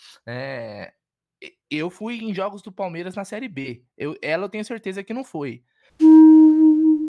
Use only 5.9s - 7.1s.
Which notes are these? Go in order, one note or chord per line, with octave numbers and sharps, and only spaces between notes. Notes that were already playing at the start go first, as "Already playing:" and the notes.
D#4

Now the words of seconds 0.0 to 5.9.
é, eu fui em jogos do Palmeiras na Série B. Eu, ela eu tenho certeza que não foi.